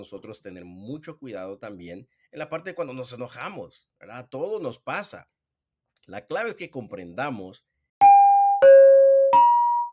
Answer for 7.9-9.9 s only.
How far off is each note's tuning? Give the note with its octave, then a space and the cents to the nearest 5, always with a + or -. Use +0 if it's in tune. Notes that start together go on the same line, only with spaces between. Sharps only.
G5 +35
C#5 -35
A#5 +45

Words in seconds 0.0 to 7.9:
nosotros tener mucho cuidado también en la parte de cuando nos enojamos, ¿verdad? Todo nos pasa. La clave es que comprendamos